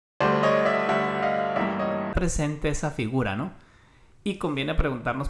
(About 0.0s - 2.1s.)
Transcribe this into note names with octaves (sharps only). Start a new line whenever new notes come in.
D2 D3 G3 C5 D5
C#5 D#5
D5 E5
D2 D3 G3 E5 F#5
D#5 F5
A1 G2 E3 G3 A#3 D5 E5
C#5 D#5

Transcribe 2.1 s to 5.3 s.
presente esa figura, ¿no? Y conviene preguntarnos,